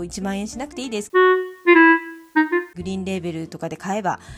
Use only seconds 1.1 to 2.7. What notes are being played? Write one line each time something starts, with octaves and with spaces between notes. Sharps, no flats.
F#4
F4
E4
D#4
F4